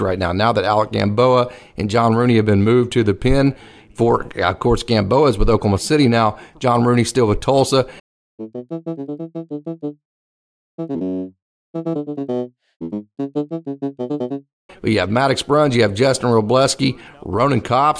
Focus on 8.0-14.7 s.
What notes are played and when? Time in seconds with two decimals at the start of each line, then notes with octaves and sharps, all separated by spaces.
8.39 A2
8.55 B2
8.71 E3
8.87 E3
8.98 C#3
9.08 D3
9.19 E3
9.35 E3
9.51 D3
9.67 E3
9.83 D3
10.79 E3
10.90 C#3
10.95 E2
11.00 F#2
11.75 E3
11.86 E3
11.96 D3
12.07 D3
12.17 C#3
12.29 B2
12.81 E2
12.92 G#2
13.19 C#3
13.35 D3
13.51 E3
13.67 C#3
13.82 C#3
13.99 B2
14.10 D3
14.20 B2
14.30 C#3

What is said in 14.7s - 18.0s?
But you have Maddux Bruns, you have Justin Wroblewski, Ronan Kopps.